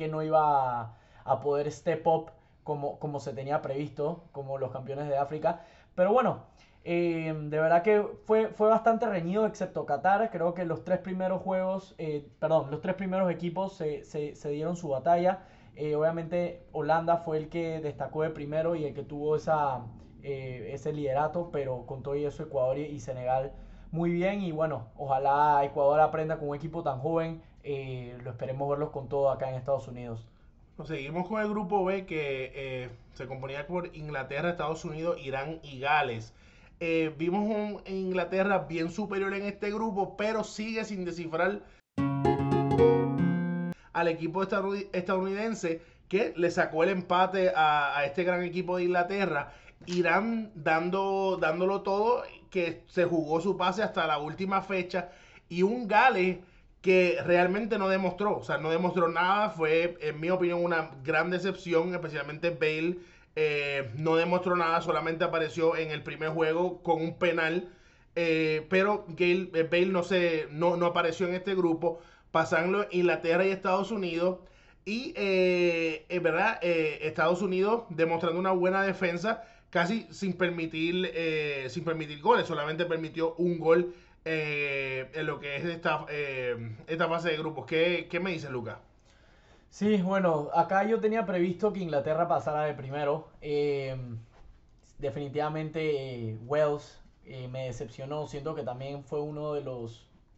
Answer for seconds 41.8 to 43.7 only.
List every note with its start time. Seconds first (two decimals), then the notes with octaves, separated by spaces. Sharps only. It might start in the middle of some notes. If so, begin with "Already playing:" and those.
41.98 C#3 C#4
42.25 F4 G#4
42.39 C#3
42.51 F4 G#4
42.71 G#4
42.78 B3 F#4 A#4
43.18 F3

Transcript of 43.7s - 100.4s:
al equipo estadounidense que le sacó el empate a, este gran equipo de Inglaterra. Irán dando, dándolo todo, que se jugó su pase hasta la última fecha. Y un Gales que realmente no demostró, o sea, no demostró nada. Fue, en mi opinión, una gran decepción, especialmente Bale. Eh, no demostró nada, solamente apareció en el primer juego con un penal eh, pero Gail, eh, Bale no, se, no, no, apareció en este grupo, pasando Inglaterra y Estados Unidos. Y eh, es verdad, Estados Unidos demostrando una buena defensa, casi sin permitir, sin permitir goles, solamente permitió un gol en lo que es esta, esta fase de grupos. ¿Qué, ¿Qué me dice Lucas? Sí, bueno, acá yo tenía previsto que Inglaterra pasara de primero. definitivamente Wales eh, me decepcionó. Siento que también fue uno de los